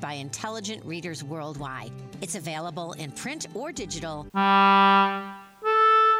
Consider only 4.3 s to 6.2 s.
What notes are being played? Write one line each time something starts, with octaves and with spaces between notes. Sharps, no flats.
G3
A4